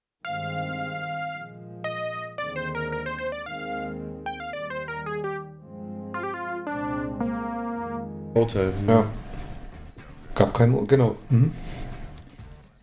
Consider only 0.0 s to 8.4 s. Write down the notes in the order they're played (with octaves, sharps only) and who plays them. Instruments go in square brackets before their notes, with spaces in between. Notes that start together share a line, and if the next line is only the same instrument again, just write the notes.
[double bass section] G2 D#3 G#3 C4 [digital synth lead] F5
[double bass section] A#2 F3 G#3
[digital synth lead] D#5
[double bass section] D#2 D3 G#3 C4 [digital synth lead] D5
[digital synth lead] C5
A#4
A#4
C5
C5
D5
[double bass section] D#2 D#3 G#3 C4 [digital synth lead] F5
[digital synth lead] G5
F5
[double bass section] D#2 D#3 G3 [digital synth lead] D5
[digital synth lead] C5
A#4
G#4
G4
[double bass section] G2 F3 G#3 C4
[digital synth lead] F4
G4
F4
[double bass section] C2 A#2 G#3 C4 [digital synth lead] D4
[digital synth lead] A#3
[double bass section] F2 D#3 G#3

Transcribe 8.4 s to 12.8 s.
Urteil. Ja. Gab kein, genau. Mhm.